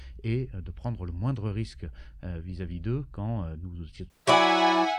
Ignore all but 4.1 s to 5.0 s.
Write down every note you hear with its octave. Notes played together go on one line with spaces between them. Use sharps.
F#3 E4 D5 E5 F#5 G#5